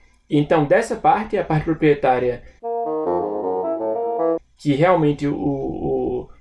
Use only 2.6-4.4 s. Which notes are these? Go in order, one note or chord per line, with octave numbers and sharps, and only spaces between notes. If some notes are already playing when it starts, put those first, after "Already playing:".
A#3
D#3
F2
G#2
F#2
E4
A2
A#3
E3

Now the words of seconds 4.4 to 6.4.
que realmente o, o-